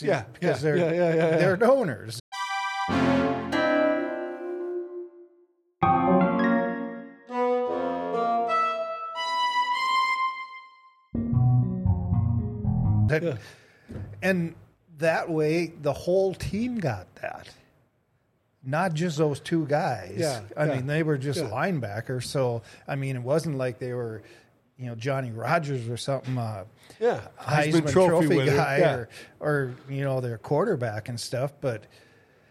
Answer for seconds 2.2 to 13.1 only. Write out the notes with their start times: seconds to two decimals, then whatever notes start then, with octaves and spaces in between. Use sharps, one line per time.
2.32 G5 B5 D6
2.88 F2 C3 A3 C#4 F4
3.52 C4 D4 E4 D#5
3.97 F4
5.83 F3 C4 G5 C#6 D#6
6.08 F#3
6.21 A#3 C#4 F5
6.39 G#6 A#6
7.30 B3
7.68 F2
8.13 A#3
8.48 E5
9.17 B5
9.74 C6
11.15 A#3
11.32 B2
11.62 F#3
11.85 F2
12.12 A#2
12.39 G#3
12.64 E1
12.84 G#2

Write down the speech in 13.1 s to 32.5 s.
And, and that way the whole team got that. Not just those two guys. Yeah, I mean, they were just linebackers. So, I mean, it wasn't like they were, you know, Johnny Rodgers or something, uh, Yeah, Heisman, Heisman Trophy, Trophy guy or, or, you know, their quarterback and stuff. But